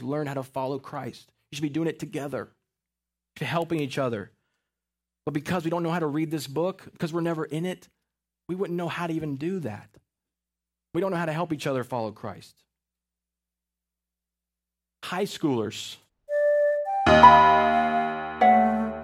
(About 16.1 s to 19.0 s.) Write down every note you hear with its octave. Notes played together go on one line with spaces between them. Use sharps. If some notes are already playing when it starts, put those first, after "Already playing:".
D5
G5
D#2 D#5
F5 B5
A3 C#5 E5 F#5